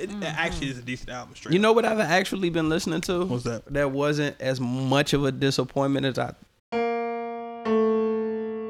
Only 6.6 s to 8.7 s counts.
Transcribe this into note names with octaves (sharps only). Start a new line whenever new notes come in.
A#3
A3